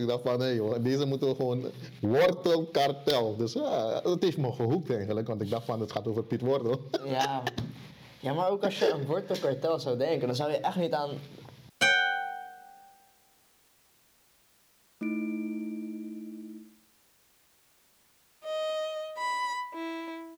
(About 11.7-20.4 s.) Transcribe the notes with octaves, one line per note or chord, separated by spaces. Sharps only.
F#5 G5
A3 D#4 E4 D7
D#5
B5
E4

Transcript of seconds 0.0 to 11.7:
Ik dacht van nee joh, deze moeten we gewoon wortelkartel. Dus ja, dat heeft me gehoekt eigenlijk. Want ik dacht van het gaat over Piet Wortel. Ja. ja, maar ook als je aan wortelkartel zou denken, dan zou je echt niet aan